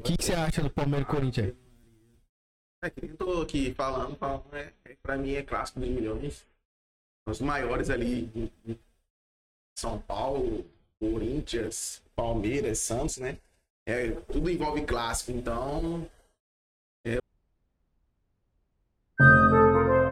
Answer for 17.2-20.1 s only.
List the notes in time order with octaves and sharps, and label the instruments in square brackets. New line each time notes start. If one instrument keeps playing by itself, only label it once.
[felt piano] F1 [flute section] D#6 G6
[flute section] A4
F4 A#4
C5